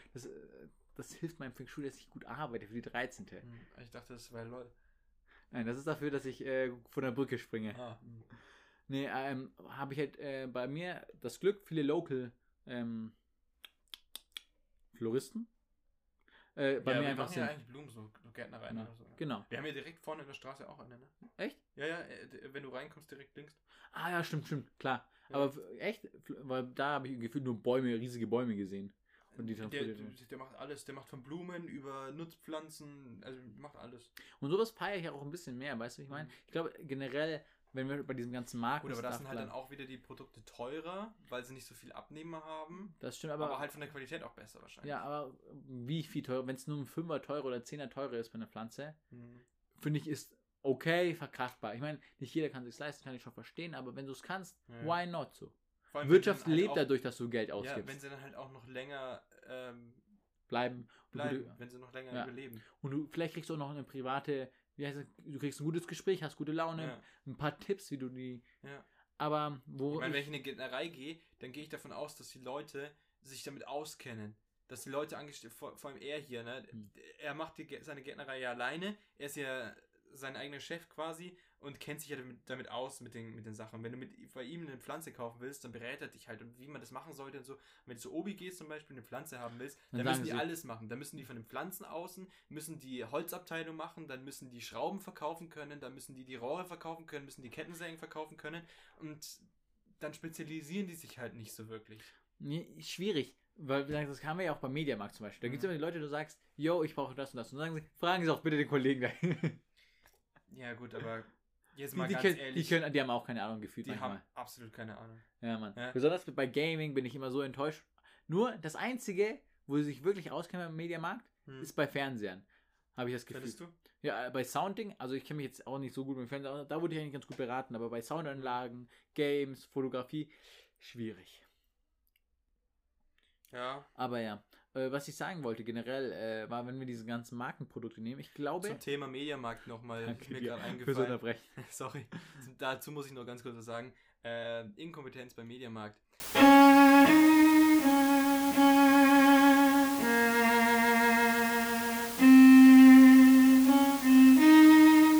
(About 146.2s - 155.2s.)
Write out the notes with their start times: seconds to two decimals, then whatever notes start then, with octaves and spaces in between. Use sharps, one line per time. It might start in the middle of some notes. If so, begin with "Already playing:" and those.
146.35 C#4
147.08 D#4
147.82 C#4
148.54 C#4
150.01 A#3
152.19 C4
153.65 C#4
154.03 C4
154.39 D#4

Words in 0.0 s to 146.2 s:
Das, äh, das hilft meinem Feng Shui, dass ich gut arbeite für die 13. Hm, Ich dachte, das wäre lol. Nein, das ist dafür, dass ich äh, von der Brücke springe. Ah. Nee, ähm, habe ich halt äh, bei mir das Glück, viele Local ähm, Floristen. Äh, bei ja, mir wir einfach machen ja sind. eigentlich Blumen, so Gärtnereien Ja, oder so. Genau. Wir haben ja direkt vorne in der Straße auch eine, ne? Echt? Ja, ja, äh, wenn du reinkommst, direkt links. Ah ja, stimmt, stimmt, klar. Ja. Aber echt, weil da habe ich gefühlt nur Bäume, riesige Bäume gesehen. Und die Der, der, der macht alles. Der macht von Blumen über Nutzpflanzen, also macht alles. Und sowas feiere ich auch ein bisschen mehr, weißt du, wie ich meine? Ich glaube, generell, wenn wir bei diesem ganzen Marken. Gut, aber das sind halt dann auch wieder die Produkte teurer, weil sie nicht so viel Abnehmer haben. Das stimmt, Aber, aber. halt von der Qualität auch besser wahrscheinlich. ja, aber wie viel teurer, wenn es nur ein Fünfer teurer oder Zehner teurer ist bei einer Pflanze, Mhm. finde ich, ist okay, verkraftbar. Ich meine, nicht jeder kann sich leisten, kann ich schon verstehen, aber wenn du es kannst, Ja. why not so? Allem, Wirtschaft halt lebt auch, dadurch, dass du Geld Ja, ausgibst. wenn sie dann halt auch noch länger ähm, bleiben. bleiben, du, wenn sie noch länger Ja. überleben. und du vielleicht kriegst du auch noch eine private, wie heißt es, du kriegst ein gutes Gespräch, hast gute Laune, Ja. ein paar Tipps, wie du die. Ja. Aber wo Ich meine, wenn ich, in eine Gärtnerei gehe, dann gehe ich davon aus, dass die Leute sich damit auskennen. Dass die Leute angestellt, vor, vor allem er hier, ne? Hm. Er macht die, seine Gärtnerei ja alleine. Er ist ja sein eigener Chef quasi und kennt sich ja damit, damit aus mit den, mit den Sachen. Wenn du mit, bei ihm eine Pflanze kaufen willst, dann berät er dich halt und wie man das machen sollte und so. Wenn du zu Obi gehst zum Beispiel eine Pflanze haben willst, Dann dann, müssen die alles machen. Dann müssen die von den Pflanzen außen, müssen die Holzabteilung machen, dann müssen die Schrauben verkaufen können, dann müssen die die Rohre verkaufen können, müssen die Kettensägen verkaufen können und dann spezialisieren die sich halt nicht so wirklich. nee, schwierig. Weil das haben wir ja auch beim Mediamarkt zum Beispiel. Da gibt es Mhm. immer die Leute, du sagst, yo, ich brauche das und das. Und dann sagen sie, fragen sie auch bitte den Kollegen da. die, Ja, gut, aber jetzt mal die, ganz können, die, ehrlich, können, die haben auch keine Ahnung gefühlt die manchmal. haben absolut keine Ahnung. Ja, Mann. Ja. Besonders bei Gaming bin ich immer so enttäuscht. Nur das Einzige, wo sie sich wirklich auskennen im Mediamarkt, Hm. ist bei Fernsehern. Habe ich das Gefühl. Findest du? Ja, äh, bei Sounding, also ich kenne mich jetzt auch nicht so gut mit dem Fernseher, da wurde ich eigentlich ganz gut beraten, aber bei Soundanlagen, Games, Fotografie, schwierig. Ja. Aber ja, äh, was ich sagen wollte generell, äh, war, wenn wir diese ganzen Markenprodukte nehmen, ich glaube... Zum Thema Mediamarkt nochmal, ist Danke mir gerade eingefallen. Unterbrechen. Sorry. Dazu muss ich noch ganz kurz was sagen. Äh, Inkompetenz beim Mediamarkt.